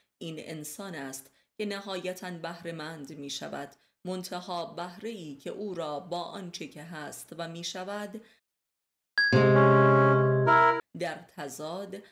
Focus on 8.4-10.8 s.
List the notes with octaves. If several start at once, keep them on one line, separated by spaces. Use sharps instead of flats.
G#6
C3 G#3
C#4
E4 A#4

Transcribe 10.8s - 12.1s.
در تضاد